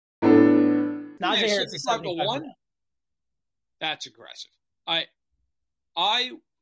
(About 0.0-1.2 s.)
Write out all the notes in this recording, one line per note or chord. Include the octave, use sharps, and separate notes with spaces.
A2 E3 B3 D4 A4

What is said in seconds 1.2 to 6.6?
Najee yeah, Harris is 75 one. That's aggressive. I I